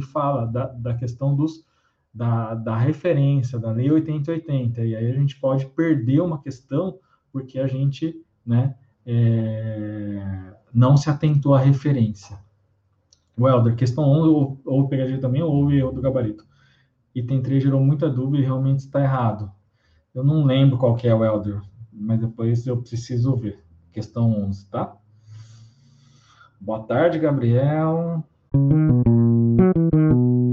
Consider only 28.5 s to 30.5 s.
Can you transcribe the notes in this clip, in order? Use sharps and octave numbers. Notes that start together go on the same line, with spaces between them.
C#3
D#3
B2
A#2
F#3
E3
D#3
B2